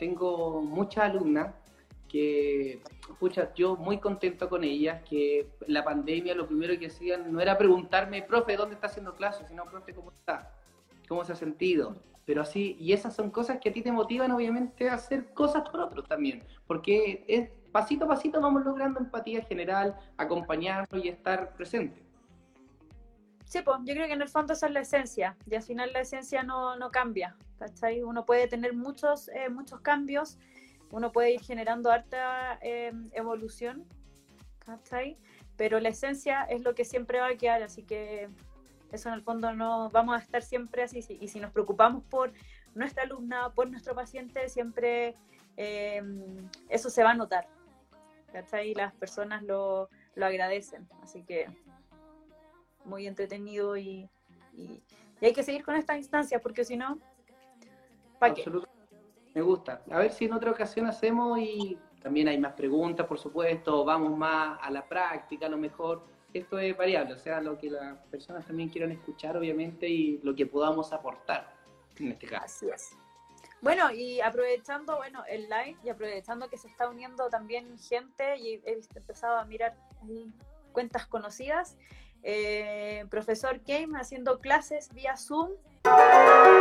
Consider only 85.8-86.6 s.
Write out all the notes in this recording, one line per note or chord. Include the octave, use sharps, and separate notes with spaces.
B3 A4 B4
A#4 D5 G#5 B5
C4 A#4 C5 F5
C#5 D#5 G#5
F#4